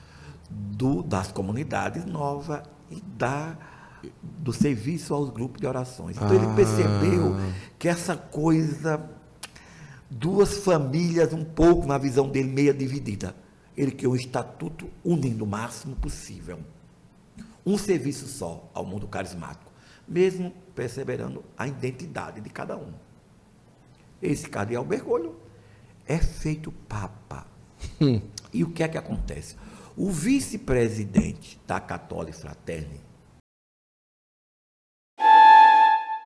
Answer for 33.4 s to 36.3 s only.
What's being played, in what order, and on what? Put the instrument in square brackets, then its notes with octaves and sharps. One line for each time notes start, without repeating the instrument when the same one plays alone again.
[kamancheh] G#5 A5